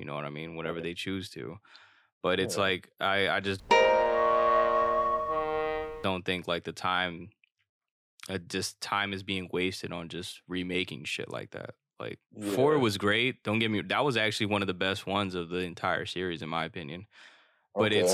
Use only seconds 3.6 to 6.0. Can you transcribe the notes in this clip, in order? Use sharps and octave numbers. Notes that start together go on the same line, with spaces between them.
A#2 A#4 C5 D#5
C#6
D#3